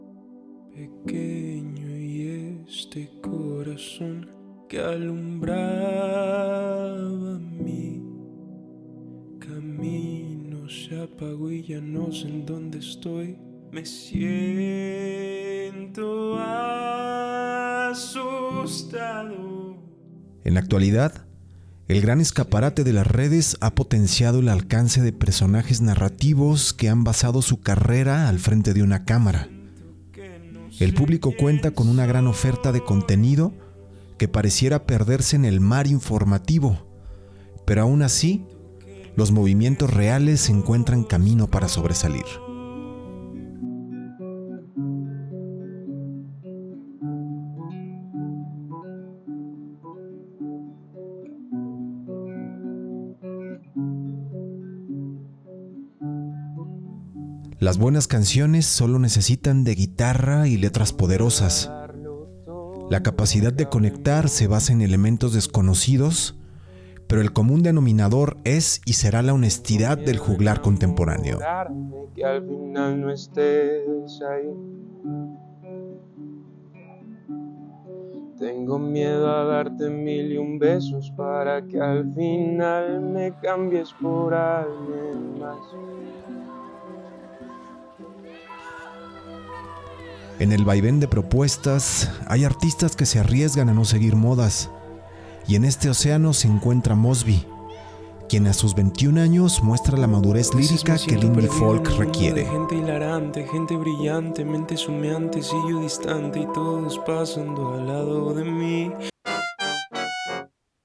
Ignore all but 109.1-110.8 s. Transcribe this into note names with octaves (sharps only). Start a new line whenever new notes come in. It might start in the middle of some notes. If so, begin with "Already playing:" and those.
G#2 E3 G3 B3 F5
D3 G3 A#3 G5
D3 F#3 A#3 C#4 E4 F#5
F#2 C#3 F3 A#3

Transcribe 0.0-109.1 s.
pequeño y este corazón que alumbraba mi camino y en dónde estoy. Me siento asustado. En la actualidad, el gran escaparate de las redes ha potenciado el alcance de personajes narrativos que han basado su carrera al frente de una cámara. El público cuenta con una gran oferta de contenido que pareciera perderse en el mar informativo, pero aún así, los movimientos reales encuentran camino para sobresalir. Las buenas canciones solo necesitan de guitarra y letras poderosas la capacidad de conectar se basa en elementos desconocidos, pero el común denominador es y será la honestidad del juglar contemporáneo. Tengo miedo a darte mil y un besos para que al final me cambies por alguien más. En el vaivén de propuestas hay artistas que se arriesgan a no seguir modas. Y en este océano se encuentra Mosby, quien a sus 21 años muestra la madurez lírica que el indie folk requiere. Gente hilarante, gente brillante, mente sumeante, yo distante y todos pasando al lado de mí